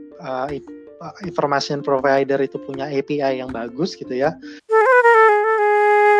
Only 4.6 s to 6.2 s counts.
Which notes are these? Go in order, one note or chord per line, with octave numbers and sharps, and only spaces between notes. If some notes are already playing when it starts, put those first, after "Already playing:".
A4
G#4
C5
B4
A#4
A4
G#4
A4
G#4